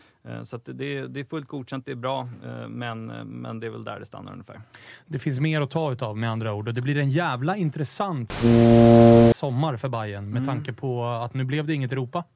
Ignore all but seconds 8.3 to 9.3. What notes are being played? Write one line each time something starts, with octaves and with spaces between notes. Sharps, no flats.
A#2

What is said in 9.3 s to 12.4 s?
sommar för Bayern med mm. tanke på att nu blev det inget Europa.